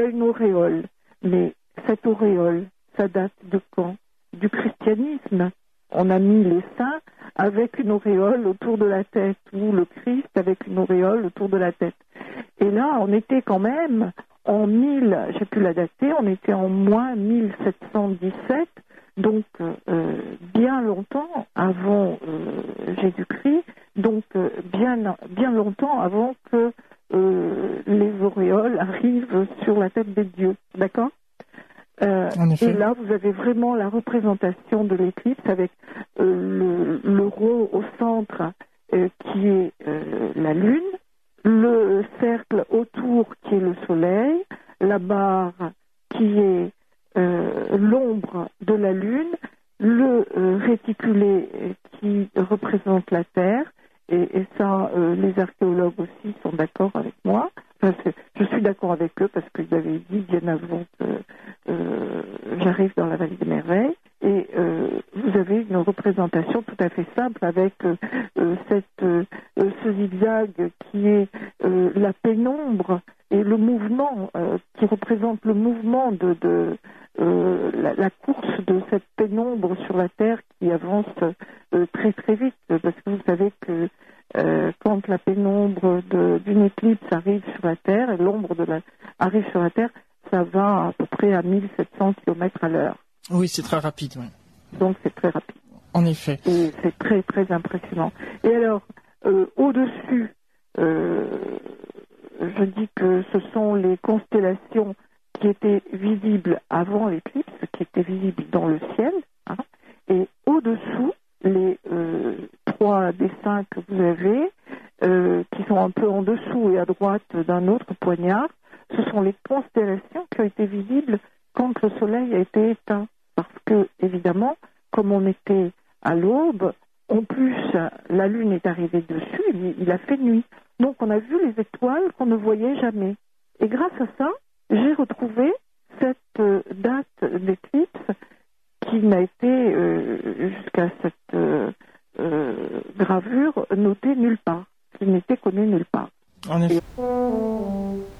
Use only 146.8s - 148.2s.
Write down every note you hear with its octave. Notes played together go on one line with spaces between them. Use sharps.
B3
A3
G3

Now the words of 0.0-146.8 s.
a une auréole. Mais cette auréole, ça date de quand? Du christianisme. On a mis les saints avec une auréole autour de la tête, ou le Christ avec une auréole autour de la tête. Et là, on était quand même en 1000, j'ai pu la dater, on était en moins 1717, donc euh, bien longtemps avant euh, Jésus-Christ, donc euh, bien bien longtemps avant que les auréoles arrivent sur la tête des dieux, d'accord? Et là, vous avez vraiment la représentation de l'éclipse avec le, le rond au centre qui est la lune, le cercle autour qui est le soleil, la barre qui est euh, l'ombre de la Lune, le euh, réticulé qui représente la Terre, et, ça, euh, les archéologues aussi sont d'accord avec moi. je suis d'accord avec eux parce qu'ils avaient dit bien avant que j'arrive dans la vallée des merveilles. Et vous avez une représentation tout à fait simple avec cette, ce zigzag qui est la pénombre et le mouvement qui représente le mouvement de, de, euh, la, course de cette pénombre sur la Terre qui avance euh, très très vite, parce que vous savez que euh, quand la pénombre d'une éclipse arrive sur la Terre et l'ombre de la arrive sur la Terre, ça va à peu près à 1700 km à l'heure. Oui, c'est très rapide. Oui. Donc c'est très rapide. En effet. Et c'est très très impressionnant. Et alors, au-dessus, je dis que ce sont les constellations qui était visible avant l'éclipse, qui était visible dans le ciel, hein, et au-dessous, les euh, trois dessins que vous avez, euh, qui sont un peu en dessous et à droite d'un autre poignard, ce sont les constellations qui ont été visibles quand le soleil a été éteint. Que, évidemment, comme on était à l'aube, en plus, la lune est arrivée dessus, il, a fait nuit. Donc on a vu les étoiles qu'on ne voyait jamais. Et grâce à ça, j'ai retrouvé cette euh, date d'éclipse qui n'a été, euh, jusqu'à cette euh, gravure, notée nulle part, qui n'était connue nulle part. Et